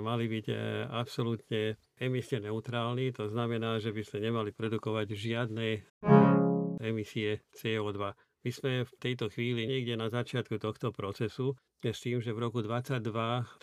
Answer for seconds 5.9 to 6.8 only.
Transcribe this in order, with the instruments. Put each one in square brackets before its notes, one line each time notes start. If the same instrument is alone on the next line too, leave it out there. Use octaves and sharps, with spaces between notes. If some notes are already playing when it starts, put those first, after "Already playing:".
[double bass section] C#3 F3 G#3